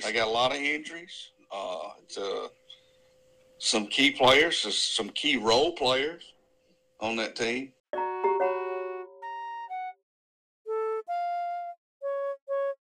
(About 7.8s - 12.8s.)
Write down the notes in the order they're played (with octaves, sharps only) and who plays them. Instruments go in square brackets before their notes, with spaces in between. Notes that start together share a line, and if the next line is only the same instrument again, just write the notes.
[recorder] F#4 [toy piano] D5 A#5
[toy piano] G4 A#5
[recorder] F#4 [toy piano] C#5 F#5 B5
[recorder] A#5
F#5
[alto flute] A4
F5
C#5
C#5